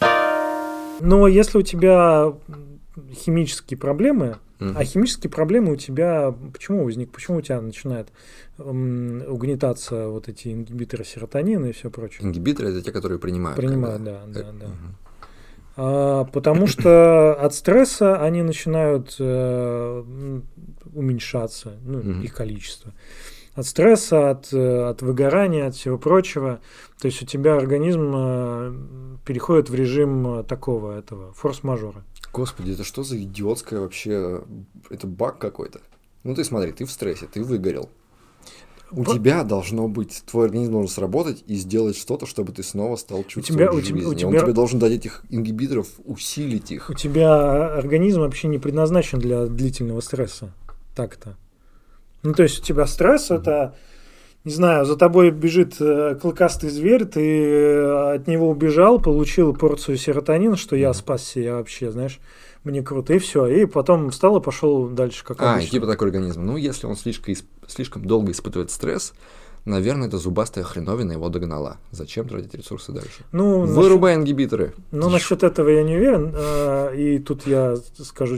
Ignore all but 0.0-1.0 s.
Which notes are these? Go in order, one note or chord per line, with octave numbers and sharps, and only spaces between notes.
D#4 F4 A#4 D5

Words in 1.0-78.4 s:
Но если у тебя химические проблемы, а химические проблемы у тебя почему возник, почему у тебя начинает угнетаться вот эти ингибиторы серотонина и все прочее? Ингибиторы это те, которые принимают. Принимают, когда- да, да, э, да. А, потому что от стресса они начинают э, уменьшаться, ну, их количество. От стресса, от, э, от выгорания, от всего прочего. То есть у тебя организм э, переходит в режим э, такого этого форс-мажора. Господи, это что за идиотское вообще... Это баг какой-то. Ну ты смотри, ты в стрессе, ты выгорел. У Ба- тебя должно быть, твой организм должен сработать и сделать что-то, чтобы ты снова стал чувствовать тебя- у тебя- жизнь. у И Он тебя- тебе должен дать этих ингибиторов, усилить их. У тебя организм вообще не предназначен для длительного стресса. Так-то. Ну, то есть у тебя стресс это, не знаю, за тобой бежит э, клыкастый зверь, ты э, от него убежал, получил порцию серотонина, что я спасся, я вообще, знаешь, мне круто, и все. И потом встал и пошел дальше, как А, обычно. типа такой организм. Ну, если он слишком, слишком долго испытывает стресс, наверное, это зубастая хреновина его догнала. Зачем тратить ресурсы дальше? Ну, насчет- Вырубай ингибиторы. Ну, насчет этого я не уверен. а, И тут я скажу